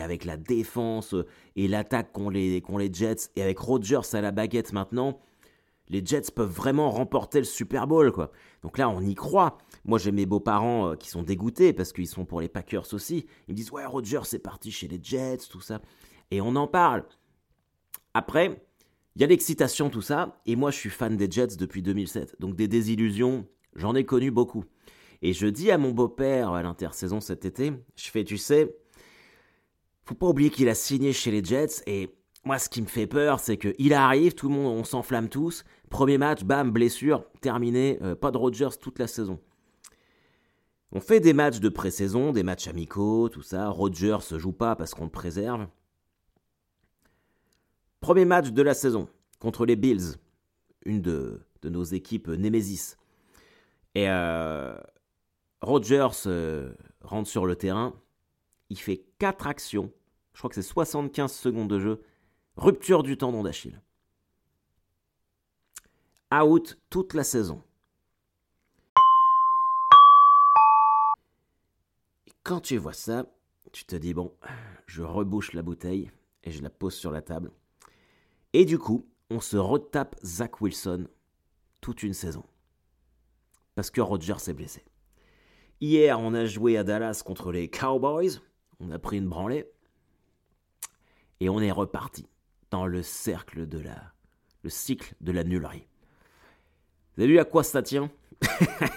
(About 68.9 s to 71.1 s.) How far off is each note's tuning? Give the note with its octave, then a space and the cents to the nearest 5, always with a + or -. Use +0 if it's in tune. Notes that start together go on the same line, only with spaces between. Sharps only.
C6 +5
D6 -45
A5 -10